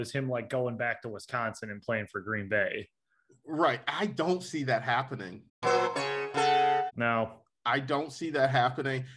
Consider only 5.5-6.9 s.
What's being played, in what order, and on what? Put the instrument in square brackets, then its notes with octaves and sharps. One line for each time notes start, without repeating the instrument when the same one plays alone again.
[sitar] A#2 F#3 C5
[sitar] C#3 C#5 [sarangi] G#4
[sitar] C#3 A4 [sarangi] F#5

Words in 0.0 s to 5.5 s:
is him like going back to Wisconsin and playing for Green Bay. right, I don't see that happening.